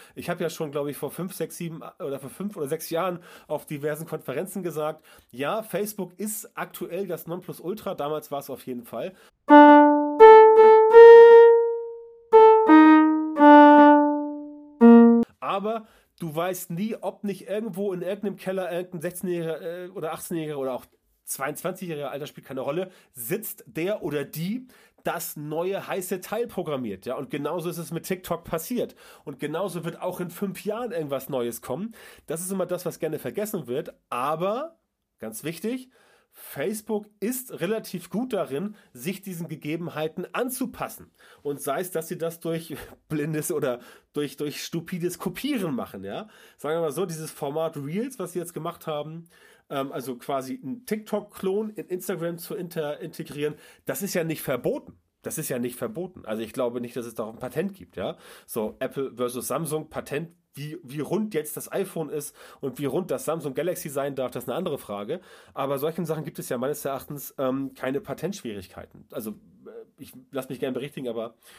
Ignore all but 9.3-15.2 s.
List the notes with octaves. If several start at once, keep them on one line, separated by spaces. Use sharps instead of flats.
D4
A4
A4
A#4
A4
D#4
D4
A#3